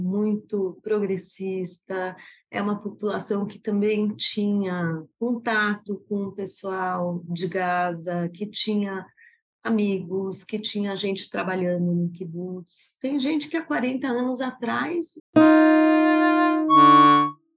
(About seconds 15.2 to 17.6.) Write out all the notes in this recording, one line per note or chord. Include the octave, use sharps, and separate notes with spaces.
D#4 F4
D3 C#6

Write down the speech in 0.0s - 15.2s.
muito progressista, é uma população que também tinha contato com o pessoal de Gaza, que tinha amigos, que tinha gente trabalhando no kibbutz. Tem gente que há 40 anos atrás